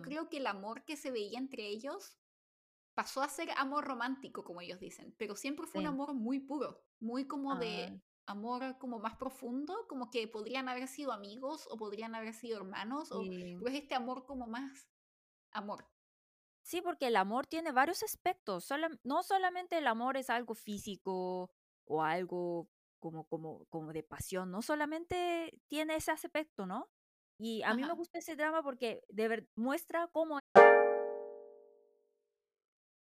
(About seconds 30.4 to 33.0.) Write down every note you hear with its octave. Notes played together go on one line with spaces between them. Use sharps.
G#4 A#4 D5 F5 G5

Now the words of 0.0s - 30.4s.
creo que el amor que se veía entre ellos pasó a ser amor romántico, como ellos dicen, pero siempre fue un sí. amor muy puro, muy como Ah, de amor como más profundo, como que podrían haber sido amigos o podrían haber sido hermanos, o sí. pues este amor como más amor. Sí, porque el amor tiene varios aspectos. no solamente el amor es algo físico o algo como, como, como de pasión, no solamente tiene ese aspecto, ¿no? Y a mí me gusta ese drama porque de ver- muestra cómo